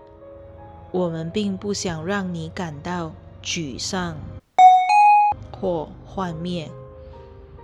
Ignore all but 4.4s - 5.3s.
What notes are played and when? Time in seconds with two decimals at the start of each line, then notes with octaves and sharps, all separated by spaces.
4.59 F#5
4.89 G#5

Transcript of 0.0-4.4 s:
我们并不想让你感到沮丧